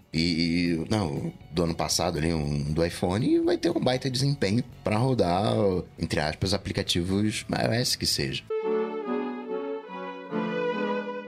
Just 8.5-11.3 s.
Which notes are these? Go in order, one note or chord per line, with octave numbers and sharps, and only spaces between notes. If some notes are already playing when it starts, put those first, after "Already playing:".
Already playing: A4
F#3 A3 D4
F#3 B3 D4 G#4
F#3 C#4 A4
F#3 C#4 B4
D3 F3 A3 D4 B4
G#3 B3 D4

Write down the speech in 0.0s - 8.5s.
E, e, não, do ano passado ali, um do iPhone, e vai ter um baita desempenho para rodar, entre aspas, aplicativos iOS que seja.